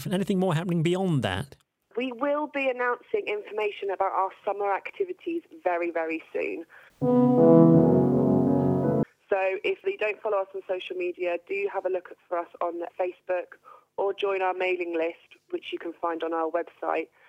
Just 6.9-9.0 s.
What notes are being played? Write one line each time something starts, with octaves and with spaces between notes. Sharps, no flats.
C#3 B3
E3 G#3 B3
F#2 C#3
F#2 G#3 B3
F#2 C#3
E3 A3 E4 B4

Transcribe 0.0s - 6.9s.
And anything more happening beyond that? We will be announcing information about our summer activities very, very soon.